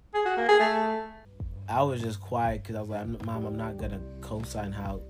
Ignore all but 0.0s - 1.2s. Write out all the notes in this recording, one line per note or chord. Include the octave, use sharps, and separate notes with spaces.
G#4
F#4
A#3
G#4
A3